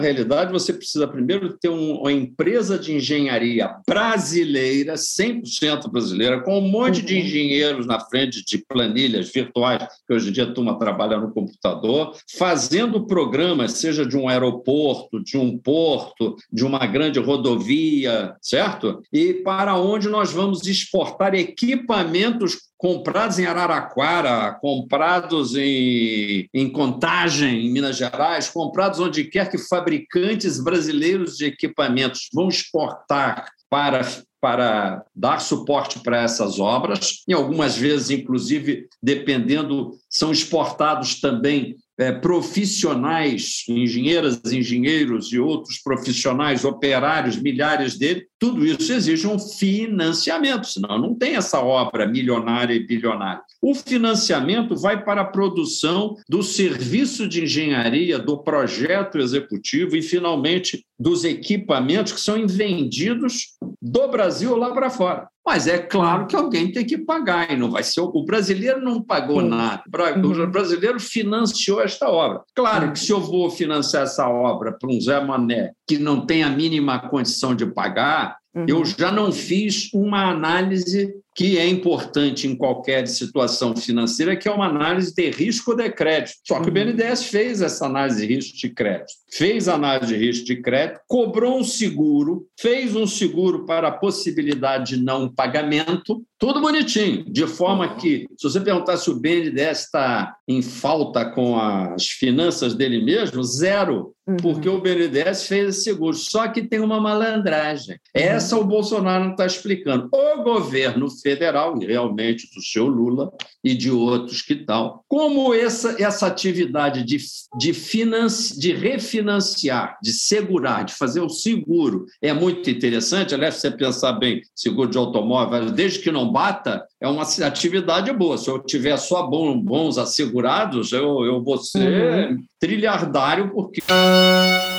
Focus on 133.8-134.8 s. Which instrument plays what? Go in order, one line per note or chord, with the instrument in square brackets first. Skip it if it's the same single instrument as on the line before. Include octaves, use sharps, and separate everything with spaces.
[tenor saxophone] F#3 [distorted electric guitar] F#5